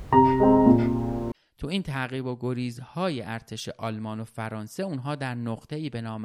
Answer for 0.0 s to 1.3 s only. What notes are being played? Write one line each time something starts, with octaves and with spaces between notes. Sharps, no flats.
C3 A#5
G#3 C4
A#2